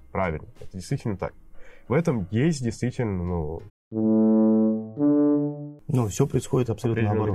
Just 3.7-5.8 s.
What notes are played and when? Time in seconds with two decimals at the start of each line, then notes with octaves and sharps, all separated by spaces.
3.94 A2
4.98 D3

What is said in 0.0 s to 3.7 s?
Правильно. Это действительно так. В этом есть действительно, ну...